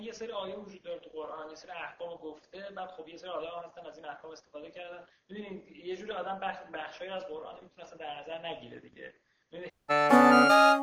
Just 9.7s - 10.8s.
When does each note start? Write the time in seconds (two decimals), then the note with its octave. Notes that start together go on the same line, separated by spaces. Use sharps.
9.90 D3 A5 E6
10.10 B3 C#4 A5
10.31 F6
10.49 D#5 G#5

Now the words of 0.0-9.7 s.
یه سری آیه وجود داره تو قرآن یه سری احکام گفته بعد خب یه سری آدم هستن از این احکام استفاده کردن. ببینید یه جوری آدم بخش بخشایی از قرآن می‌تونه اصلا در نظر نگیره دیگه. ببینید